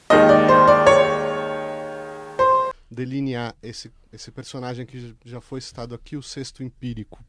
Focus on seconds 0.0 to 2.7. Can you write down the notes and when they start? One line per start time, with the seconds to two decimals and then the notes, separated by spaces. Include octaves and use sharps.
0.10 D#2 D#3 G#3 D#5
0.29 D5
0.49 C5
0.68 D5
0.87 C#5
2.39 C5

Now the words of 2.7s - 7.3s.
delinear esse, esse personagem que já foi citado aqui, o sexto empírico.